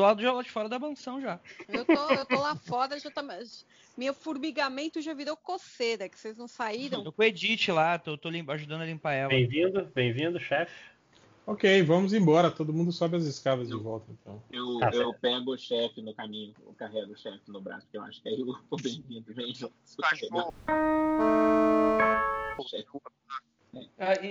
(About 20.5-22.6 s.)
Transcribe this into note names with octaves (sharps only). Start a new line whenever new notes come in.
D#4
A3
A4 C#5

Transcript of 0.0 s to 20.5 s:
do lado de lá de fora da mansão já. Eu tô, eu tô lá fora, já tá. Meu formigamento já virou coceira, que vocês não saíram. Tô com o Edith lá, tô, tô lim- ajudando a limpar ela. Bem-vindo, bem-vindo, chefe. Ok, vamos embora. Todo mundo sobe as escadas de volta, então. Eu, Tá eu pego o chefe no caminho, eu carrego o chefe no braço, porque eu acho que aí o o bem-vindo eu carregar